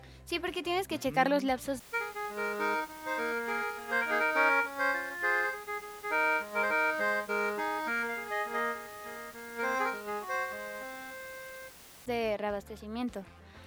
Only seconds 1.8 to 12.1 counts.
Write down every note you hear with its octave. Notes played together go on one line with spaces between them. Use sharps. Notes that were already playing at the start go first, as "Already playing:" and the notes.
A#4
G#4
G#4
G#3
A#4
D#4 A#4
D#4
C5
A#3 A#4
G#4 A#4
A#3
C5
A#4
D#4 G#4
A#4
C#4 A#4
C#4
C5
F4
G#4 C5
G#4
G#4
G#4
G#4
D#4 A#4
G#3
A#4
C5
D#4 A#4
G#3 C5
G#3 A#4
D#4 G#4
A#3 A#4
F5
G#4
D#5
A#3
D#5
G#4
A#3
A#3
A#4
C4 C5
G#4
A#4
G#3
G#4
F#4
C5
G#3
C4